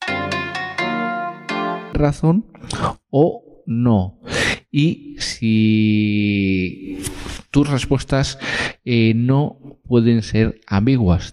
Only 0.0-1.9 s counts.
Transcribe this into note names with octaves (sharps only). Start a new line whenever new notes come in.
F#4
F#2 D3 G3 C4 F4
F4
F#4
D#3 F#3 A#3 F4
F3 A3 D4 F4 G4